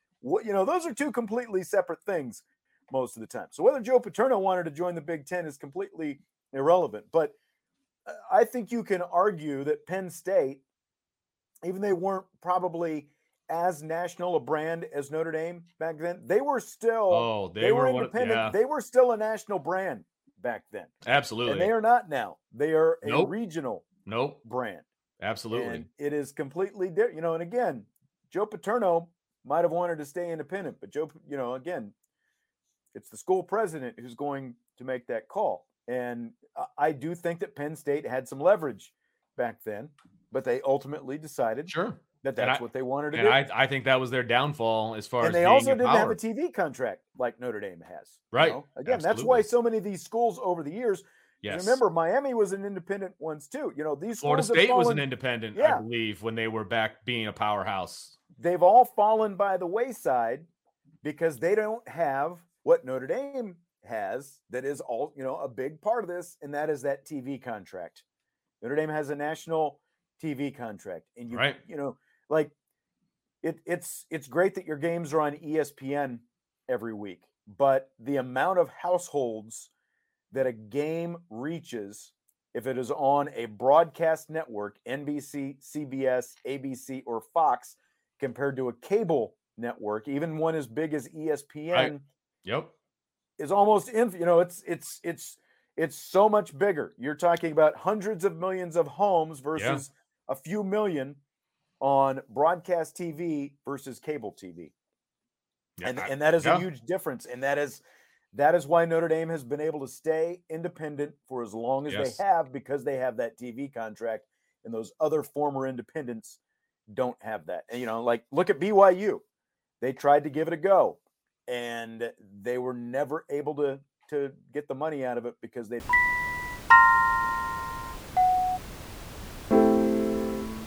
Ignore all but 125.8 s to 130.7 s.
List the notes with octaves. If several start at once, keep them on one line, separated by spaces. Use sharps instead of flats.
B5 B6
A#5 C6 F6 A#6
F#5
A3 C4 E4 G4 A4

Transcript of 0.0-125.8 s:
What you know, those are two completely separate things most of the time. So whether Joe Paterno wanted to join the Big Ten is completely irrelevant. But uh, I think you can argue that Penn State, even they weren't probably as national a brand as Notre Dame back then, they were still Oh, they, they, were, were independent. Yeah, They were still a national brand back then. absolutely. And they are not now. They are a Nope. regional nope, brand. absolutely. And it is completely different. You know, and again, Joe Paterno might have wanted to stay independent, but Joe, you know, again, it's the school president who's going to make that call. And I do think that Penn State had some leverage back then, but they ultimately decided Sure. that that's I- what they wanted to And do. I, I think that was their downfall as far and as they also didn't power. have a TV contract like Notre Dame has. you Right. know? Again, that's why so many of these schools over the years. Yes. Remember, Miami was an independent once too. You know, these Florida State was an independent, Yeah. I believe, when they were back being a powerhouse. they've all fallen by the wayside because they don't have what Notre Dame has that is all, you know, a big part of this, and that is that TV contract. Notre Dame has a national TV contract. And you Right. you know, like it it's it's great that your games are on ESPN every week, but the amount of households that a game reaches if it is on a broadcast network, NBC, CBS, ABC, or Fox, compared to a cable network, even one as big as ESPN, Yep. is almost inf- you know it's it's it's it's so much bigger. You're talking about hundreds of millions of homes versus a few million on broadcast TV versus cable TV. Yeah, and I- and that is yeah. a huge difference and that is that is why Notre Dame has been able to stay independent for as long as Yes. they have because they have that TV contract and those other former independents don't have that. And you know, like look at BYU. They tried to give it a go and they were never able to to get the money out of it because they